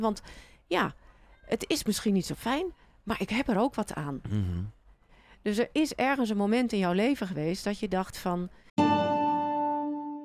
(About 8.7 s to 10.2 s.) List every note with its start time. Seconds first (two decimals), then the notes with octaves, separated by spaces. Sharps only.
8.78 D4 A5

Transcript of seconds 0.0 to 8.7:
Want ja, het is misschien niet zo fijn, maar ik heb er ook wat aan. Mhm. Dus er is ergens een moment in jouw leven geweest dat je dacht van...